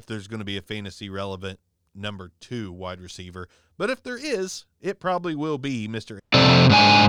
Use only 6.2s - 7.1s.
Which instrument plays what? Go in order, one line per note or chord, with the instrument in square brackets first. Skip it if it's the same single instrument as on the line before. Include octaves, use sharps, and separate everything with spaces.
[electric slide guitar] F2 C3 A4 D5
G#2 D4 G#5